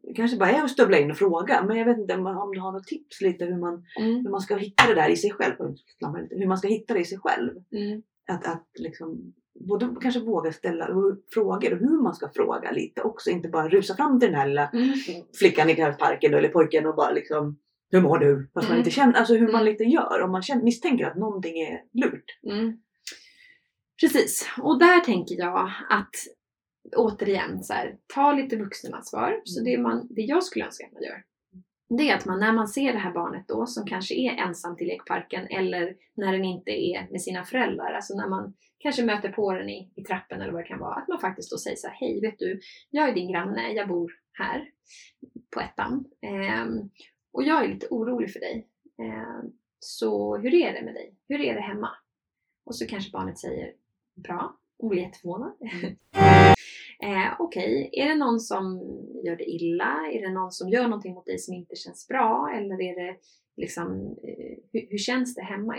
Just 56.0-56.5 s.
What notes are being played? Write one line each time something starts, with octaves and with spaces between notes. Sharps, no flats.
G2 D#3 F#3 A#3 G4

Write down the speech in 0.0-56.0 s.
kanske bara är att stövla in och fråga. Men jag vet inte om, du har något tips lite hur man, Mm. hur man ska hitta det där i sig själv. Hur man ska hitta det i sig själv. Mm. Att, att liksom, både kanske våga ställa frågor och hur man ska fråga lite också. Inte bara rusa fram till den här lilla Mm. flickan i parken eller pojken och bara liksom Hur mår du? Fast man Mm. inte känner, alltså hur man Mm. lite gör. Om man känner, misstänker att någonting är lurt. Mm. Precis, och där tänker jag att återigen så här, ta lite vuxenansvar. Så det, man, det jag skulle önska att man gör det är att man när man ser det här barnet då som kanske är ensamt i lekparken eller när den inte är med sina föräldrar, alltså när man kanske möter på den i, i trappen eller vad det kan vara, att man faktiskt då säger så här, hej vet du, jag är din granne, jag bor här på ettan ehm, och jag är lite orolig för dig. Ehm, så hur är det med dig? Hur är det hemma? Och så kanske barnet säger bra blir jätteförvånad.